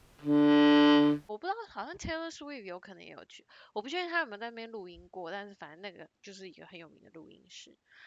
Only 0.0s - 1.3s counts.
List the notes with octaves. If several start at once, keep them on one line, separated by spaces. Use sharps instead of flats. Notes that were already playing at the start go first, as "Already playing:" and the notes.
D3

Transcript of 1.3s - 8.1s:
我不知道，好像 Taylor Swift 有可能也有去，我不确定他有没有在那边录音过，但是反正那个就是一个很有名的录音室。